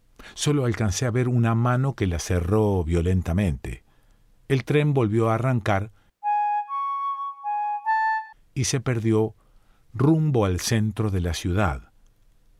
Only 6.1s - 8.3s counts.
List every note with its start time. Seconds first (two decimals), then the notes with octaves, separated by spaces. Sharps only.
6.23 G#5
6.69 C#6
7.44 G#5
7.85 A5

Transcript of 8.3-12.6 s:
y se perdió rumbo al centro de la ciudad.